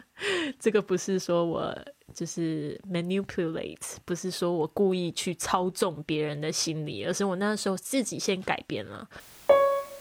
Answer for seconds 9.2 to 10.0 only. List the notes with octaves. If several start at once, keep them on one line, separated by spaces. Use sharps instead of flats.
C#5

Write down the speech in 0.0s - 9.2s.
这个不是说我 就是 manipulate，不是说我故意去操纵别人的心理，而是我那时候自己先改变了。